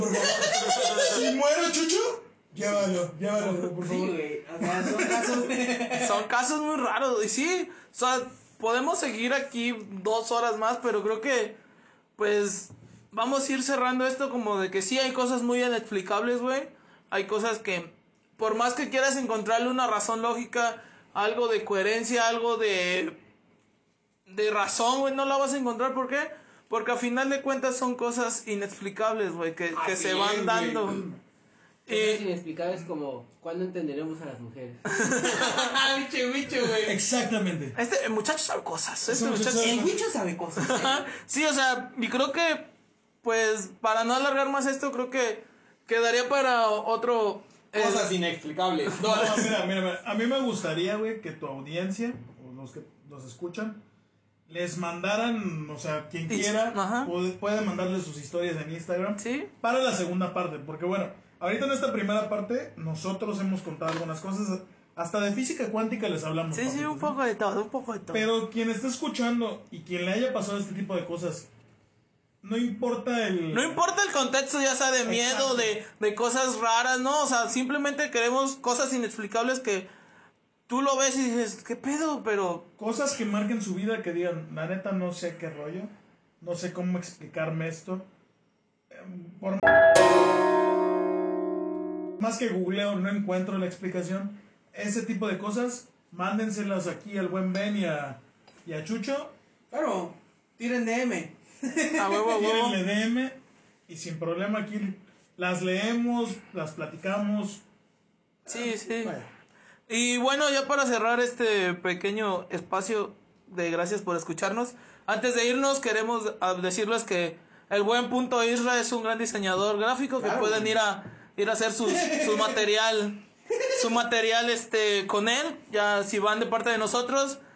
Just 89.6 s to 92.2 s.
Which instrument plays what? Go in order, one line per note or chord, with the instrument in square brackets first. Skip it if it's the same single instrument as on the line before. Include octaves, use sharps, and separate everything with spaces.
[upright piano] E5 G#5 G#6
[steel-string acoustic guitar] F#3 D#4 F4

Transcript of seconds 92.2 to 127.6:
más que googleo, no encuentro la explicación. Ese tipo de cosas, mándenselas aquí al buen Ben y a, y a Chucho. Claro, tiren DM. a huevo, a huevo. Tírenle DM y sin problema aquí las leemos, las platicamos. Sí, sí. Vaya. Y bueno, ya para cerrar este pequeño espacio de gracias por escucharnos, antes de irnos queremos ah, decirles que el buen punto Isra es un gran diseñador gráfico que pueden ir a ir a hacer sus, su material su material este con él, ya si van de parte de nosotros,